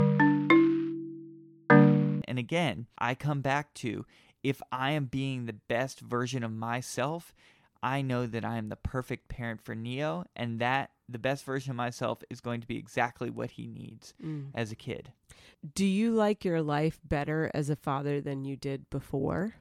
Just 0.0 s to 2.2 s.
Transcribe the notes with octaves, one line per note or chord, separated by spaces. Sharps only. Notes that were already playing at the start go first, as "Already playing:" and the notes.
Already playing: D3 G3
D4
E4
D3 G3 A#3 D4